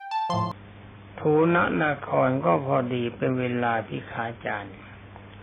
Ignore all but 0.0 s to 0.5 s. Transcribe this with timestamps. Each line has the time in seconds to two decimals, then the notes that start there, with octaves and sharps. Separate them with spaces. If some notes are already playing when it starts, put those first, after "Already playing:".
Already playing: G5
0.11 A5
0.29 A2 F3 C6